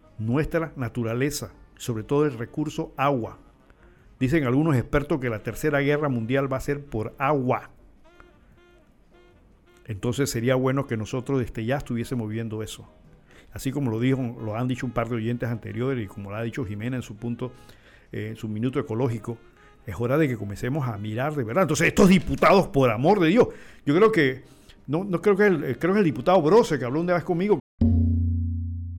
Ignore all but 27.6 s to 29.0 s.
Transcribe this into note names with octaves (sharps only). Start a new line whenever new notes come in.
F2 A#3